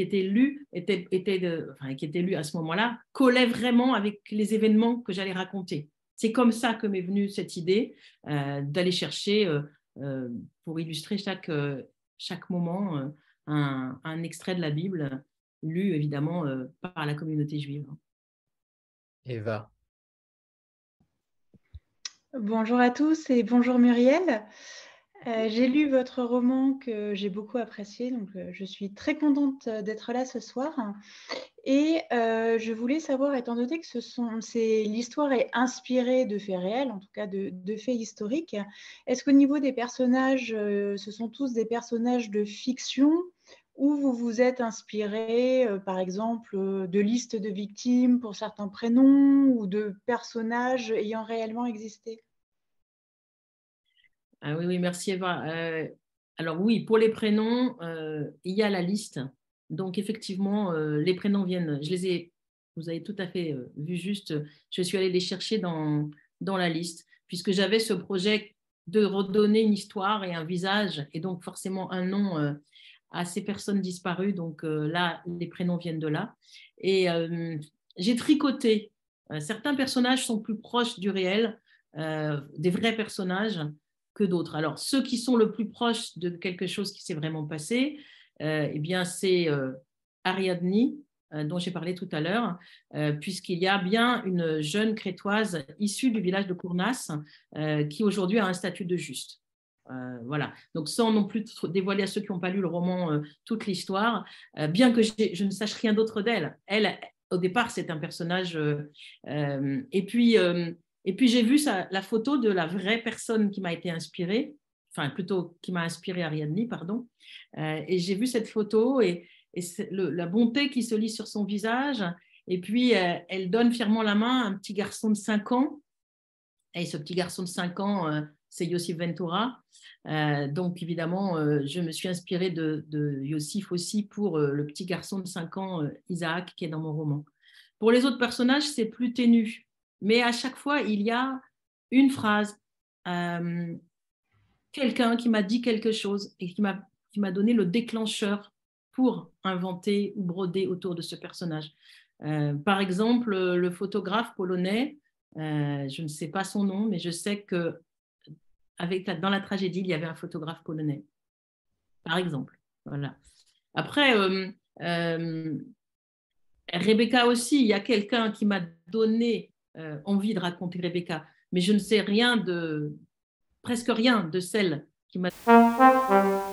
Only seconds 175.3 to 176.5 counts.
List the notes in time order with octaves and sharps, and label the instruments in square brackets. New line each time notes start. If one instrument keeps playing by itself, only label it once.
[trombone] A#3
C4
G3